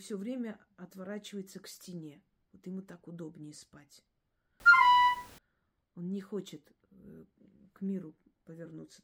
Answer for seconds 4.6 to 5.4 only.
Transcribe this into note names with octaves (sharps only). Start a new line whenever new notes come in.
F6
C6
B5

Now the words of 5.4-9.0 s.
Он не хочет э, к миру повернуться,